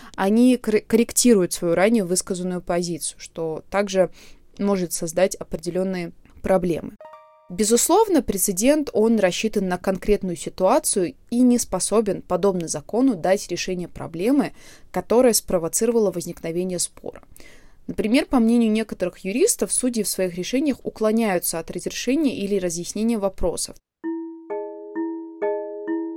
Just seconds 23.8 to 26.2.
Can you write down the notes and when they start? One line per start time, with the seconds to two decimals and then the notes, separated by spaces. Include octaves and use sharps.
24.04 E4
24.50 G#4 D#5 A5
24.96 E4
25.42 G#4 D#5 A5
25.88 E4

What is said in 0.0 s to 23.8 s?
они корректируют свою ранее высказанную позицию, что также может создать определенные проблемы. Безусловно, прецедент, он рассчитан на конкретную ситуацию и не способен, подобно закону, дать решение проблемы, которая спровоцировала возникновение спора. Например, по мнению некоторых юристов, судьи в своих решениях уклоняются от разрешения или разъяснения вопросов,